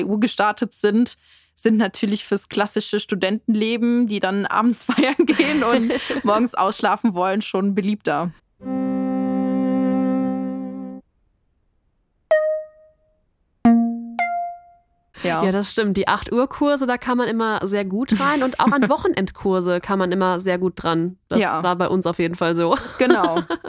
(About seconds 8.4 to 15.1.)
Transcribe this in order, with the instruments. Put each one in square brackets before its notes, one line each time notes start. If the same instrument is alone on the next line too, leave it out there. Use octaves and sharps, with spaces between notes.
[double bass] G3 C4
[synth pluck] D#5
A#3
F5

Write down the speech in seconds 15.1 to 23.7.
Ja. ja, das stimmt. Die 8 Uhr Kurse, da kann man immer sehr gut rein und auch an Wochenendkurse kann man immer sehr gut dran. Das Ja. war bei uns auf jeden Fall so. Genau.